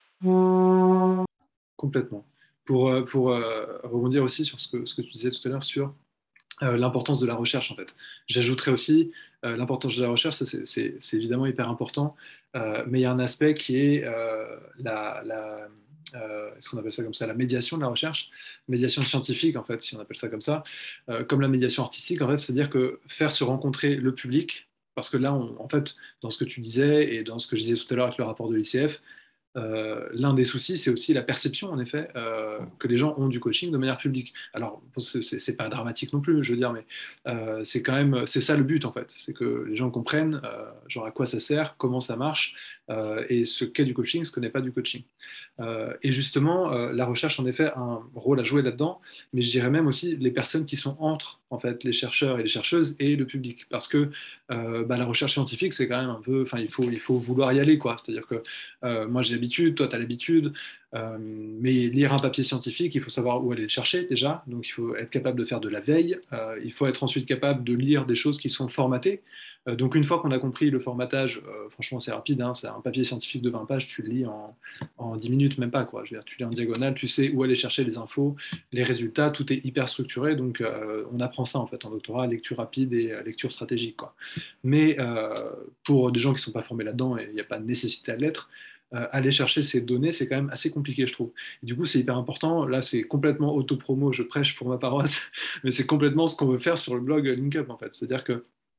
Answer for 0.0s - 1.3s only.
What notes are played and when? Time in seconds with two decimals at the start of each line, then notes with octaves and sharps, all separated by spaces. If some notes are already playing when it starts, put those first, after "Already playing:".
0.22 F#3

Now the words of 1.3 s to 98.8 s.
Complètement. Pour, euh, pour euh, rebondir aussi sur ce que, ce que tu disais tout à l'heure sur l'importance de la recherche, en fait. J'ajouterais aussi l'importance de la recherche, c'est évidemment hyper important, mais il y a un aspect qui est la, est-ce qu'on appelle ça comme ça, la médiation de la recherche, médiation scientifique en fait, si on appelle ça comme ça, comme la médiation artistique en fait, c'est-à-dire que faire se rencontrer le public parce que là, en fait, dans ce que tu disais et dans ce que je disais tout à l'heure avec le rapport de l'ICF, euh, l'un des soucis, c'est aussi la perception, en effet, euh, que les gens ont du coaching de manière publique. Alors, c'est pas dramatique non plus, je veux dire, mais euh, c'est quand même, c'est ça le but, en fait, c'est que les gens comprennent, genre à quoi ça sert, comment ça marche, et ce qu'est du coaching, ce n'est pas du coaching. et justement, la recherche, en effet, a un rôle à jouer là-dedans, mais je dirais même aussi les personnes qui sont entre, en fait, les chercheurs et les chercheuses et le public, parce que bah, la recherche scientifique, c'est quand même un peu, enfin, il faut, il faut vouloir y aller, quoi. C'est-à-dire que moi, j'ai l'habitude, toi, tu as l'habitude. Euh, mais lire un papier scientifique, il faut savoir où aller le chercher déjà. Donc, il faut être capable de faire de la veille. Euh, il faut être ensuite capable de lire des choses qui sont formatées. Donc une fois qu'on a compris le formatage, franchement c'est rapide, hein, c'est un papier scientifique de 20 pages, tu le lis en, en 10 minutes, même pas quoi. Je veux dire, tu lis en diagonale, tu sais où aller chercher les infos, les résultats, tout est hyper structuré, donc on apprend ça en fait en doctorat, lecture rapide et lecture stratégique. Quoi. Mais pour des gens qui ne sont pas formés là-dedans, et il n'y a pas de nécessité à l'être, euh, aller chercher ces données, c'est quand même assez compliqué, je trouve. du coup, c'est hyper important. Là, c'est complètement auto-promo, je prêche pour ma paroisse, mais c'est complètement ce qu'on veut faire sur le blog LinkUp, en fait. C'est-à-dire que